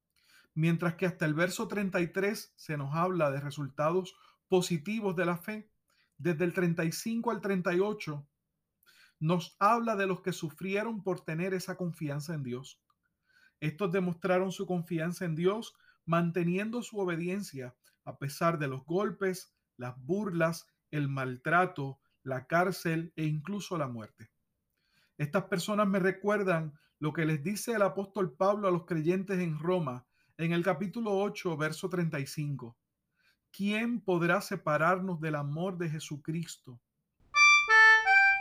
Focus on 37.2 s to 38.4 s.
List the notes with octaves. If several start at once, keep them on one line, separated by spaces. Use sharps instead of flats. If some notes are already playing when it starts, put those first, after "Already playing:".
D6
A4
G5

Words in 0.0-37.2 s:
Mientras que hasta el verso 33 se nos habla de resultados positivos de la fe, desde el 35 al 38 nos habla de los que sufrieron por tener esa confianza en Dios. Estos demostraron su confianza en Dios manteniendo su obediencia a pesar de los golpes, las burlas, el maltrato, la cárcel e incluso la muerte. Estas personas me recuerdan lo que les dice el apóstol Pablo a los creyentes en Roma en el capítulo 8, verso 35. ¿Quién podrá separarnos del amor de Jesucristo?